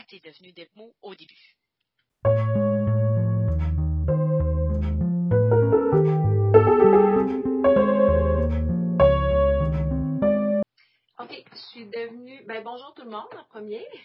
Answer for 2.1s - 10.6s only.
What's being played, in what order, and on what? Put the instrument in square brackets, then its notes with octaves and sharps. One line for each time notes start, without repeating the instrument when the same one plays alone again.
[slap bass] A2 [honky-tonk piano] C#5
[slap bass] G#3
A2
F3
D#2
D#3
[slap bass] D#3 [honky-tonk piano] C5
[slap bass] D#2
G#3
F3
[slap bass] A2 [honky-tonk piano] B4
[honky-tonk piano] A#4
[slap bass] C#4
[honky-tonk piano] A4
[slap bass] D#3 [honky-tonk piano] G4
[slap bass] G#2
[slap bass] B3 [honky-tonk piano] A4
[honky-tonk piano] G#4
[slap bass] G3 [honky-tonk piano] G4
[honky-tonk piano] G#4
[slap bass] C4
C4
[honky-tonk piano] C#5
[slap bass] G#3 [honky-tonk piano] C5
[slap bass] D#2
A#3
F3
[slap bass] C#2 [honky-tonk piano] C#5
[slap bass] C#2
D#3
C4
[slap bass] G#3 [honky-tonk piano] D5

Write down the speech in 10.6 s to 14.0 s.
OK, je suis devenue, ben bonjour tout le monde en premier.